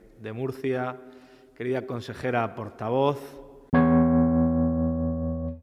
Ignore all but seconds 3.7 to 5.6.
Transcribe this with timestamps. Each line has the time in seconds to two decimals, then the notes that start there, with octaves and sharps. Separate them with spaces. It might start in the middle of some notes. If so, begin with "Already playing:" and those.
3.73 E2 B3 C#5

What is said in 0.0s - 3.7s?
de Murcia, querida consejera portavoz,